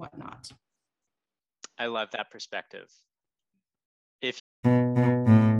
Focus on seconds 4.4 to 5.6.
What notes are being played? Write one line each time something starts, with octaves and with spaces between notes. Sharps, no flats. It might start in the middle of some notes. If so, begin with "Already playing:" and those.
B2
B2
A2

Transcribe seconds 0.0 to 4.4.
whatnot. I love that perspective. If